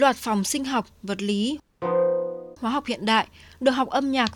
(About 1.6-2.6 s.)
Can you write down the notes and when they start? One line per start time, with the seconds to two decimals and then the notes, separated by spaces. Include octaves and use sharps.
1.82 F3 B3 D#4